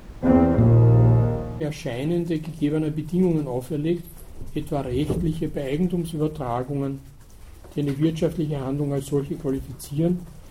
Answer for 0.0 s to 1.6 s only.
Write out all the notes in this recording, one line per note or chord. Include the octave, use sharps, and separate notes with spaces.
E2 C4
A#1 D#2 A#2